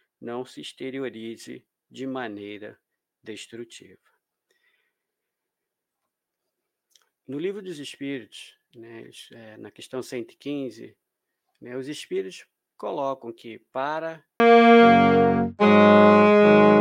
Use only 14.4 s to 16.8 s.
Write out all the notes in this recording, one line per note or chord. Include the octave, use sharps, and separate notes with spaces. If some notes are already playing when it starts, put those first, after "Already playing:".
Already playing: A#3
F#2 C#3 F#3
G#2 F#3 G#3
G#2 D#3 F#3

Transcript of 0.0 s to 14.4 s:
não se exteriorize de maneira destrutiva. No livro dos Espíritos, né, é, na questão 115, né, os Espíritos colocam que para